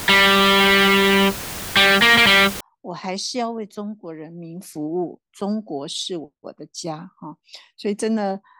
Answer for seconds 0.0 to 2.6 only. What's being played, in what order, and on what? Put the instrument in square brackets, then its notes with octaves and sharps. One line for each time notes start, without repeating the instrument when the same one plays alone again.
[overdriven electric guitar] G3
G3
A#3
A#3
G3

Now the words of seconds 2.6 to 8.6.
我还是要为中国人民服务。中国是我的家。”哈，所以真的